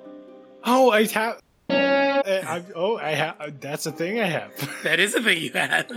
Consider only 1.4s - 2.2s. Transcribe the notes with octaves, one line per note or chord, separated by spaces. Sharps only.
C#4